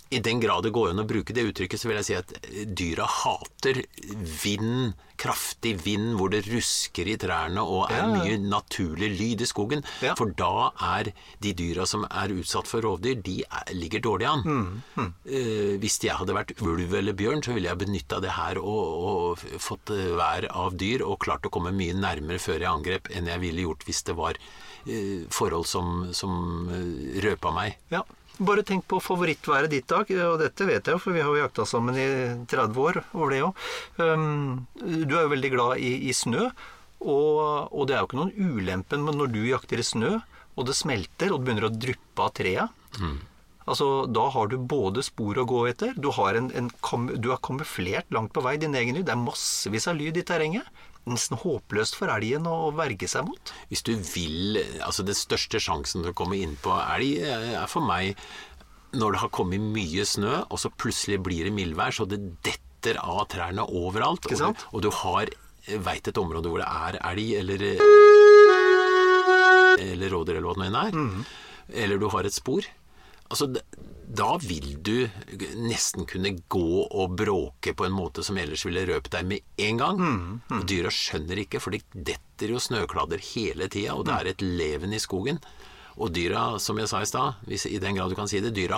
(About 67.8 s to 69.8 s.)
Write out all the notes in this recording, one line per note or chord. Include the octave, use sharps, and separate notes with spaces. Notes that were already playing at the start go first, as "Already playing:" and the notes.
Already playing: G#4
F#4
F#4